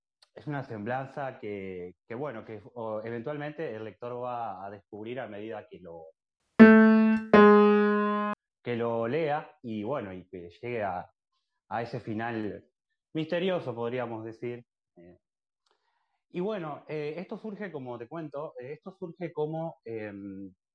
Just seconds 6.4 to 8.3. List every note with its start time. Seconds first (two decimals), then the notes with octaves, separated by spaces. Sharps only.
6.59 A3
7.34 G#3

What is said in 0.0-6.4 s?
es una semblanza que, bueno, que eventualmente el lector va a descubrir a medida que lo,